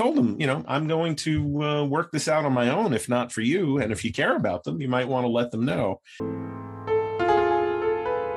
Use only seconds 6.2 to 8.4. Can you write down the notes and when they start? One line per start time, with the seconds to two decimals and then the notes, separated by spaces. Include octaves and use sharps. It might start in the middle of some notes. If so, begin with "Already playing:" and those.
Already playing: G#2 E3 A3 C4 A4
6.87 A4
7.19 F4
7.28 G#4
7.37 F4
7.50 G#4
7.82 A4
8.05 B4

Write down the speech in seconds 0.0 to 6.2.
told him, you know, I'm going to uh, work this out on my own, if not for you. And if you care about them, you might want to let them know.